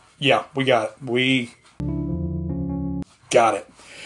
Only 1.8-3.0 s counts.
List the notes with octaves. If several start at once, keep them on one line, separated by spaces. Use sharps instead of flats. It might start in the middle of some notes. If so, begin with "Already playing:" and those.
Already playing: C#2 C#3 F3 D4
E4
E2 D3 F3
D2 C#3 F3 C#4
C#4